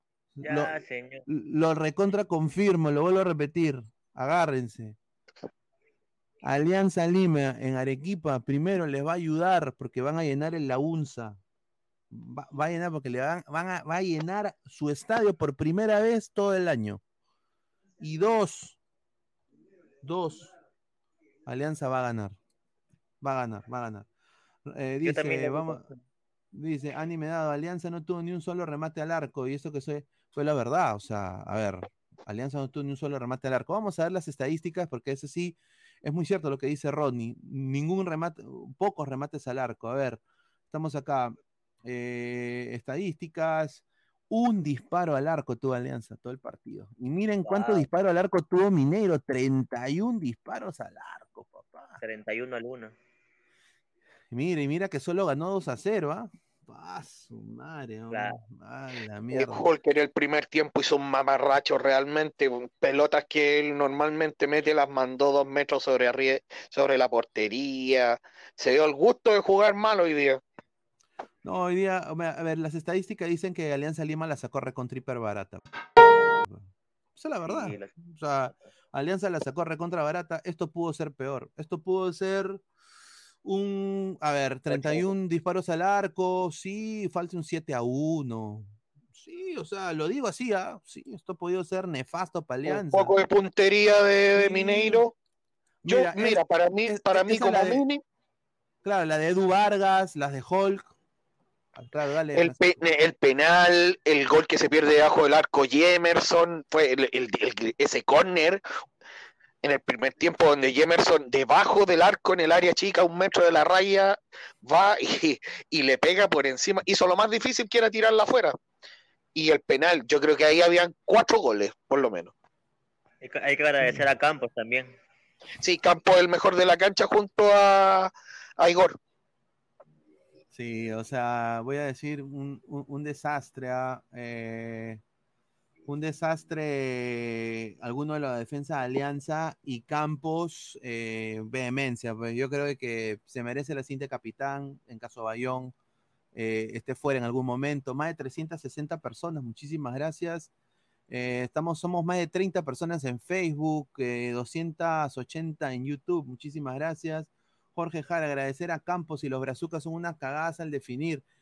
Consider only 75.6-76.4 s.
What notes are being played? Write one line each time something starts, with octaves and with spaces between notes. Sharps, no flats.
A#4